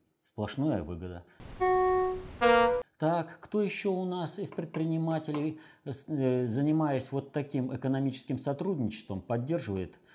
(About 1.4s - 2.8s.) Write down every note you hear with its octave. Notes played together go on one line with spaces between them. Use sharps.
F#4
A#3 B4